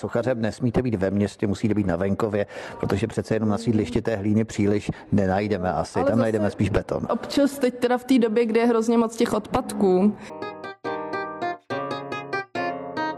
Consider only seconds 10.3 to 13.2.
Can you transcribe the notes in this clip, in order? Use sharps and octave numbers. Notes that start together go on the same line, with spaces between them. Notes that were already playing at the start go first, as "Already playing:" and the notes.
Already playing: G2 D#3
G#4
G4
G2 D#3 G4
G4
F4
F2 C#3 G4
G#4
G#4
G4
F2 C#3 F4
D#4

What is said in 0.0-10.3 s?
sochařem, nesmíte být ve městě, musíte být na venkově, protože přece jenom na sídliště té hlíny příliš nenajdeme asi, Ale tam najdeme spíš beton. Občas teď teda v té době, kdy je hrozně moc těch odpadků,